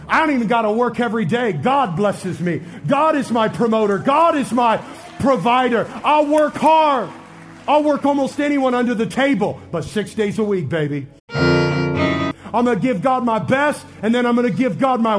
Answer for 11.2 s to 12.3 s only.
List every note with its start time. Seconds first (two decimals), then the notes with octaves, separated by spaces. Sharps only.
11.32 F2 D3 A#4
11.94 F#2 D#4 E4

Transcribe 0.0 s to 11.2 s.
I don't even got to work every day. God blesses me. God is my promoter. God is my provider. I'll work hard. I'll work almost anyone under the table, but six days a week, baby.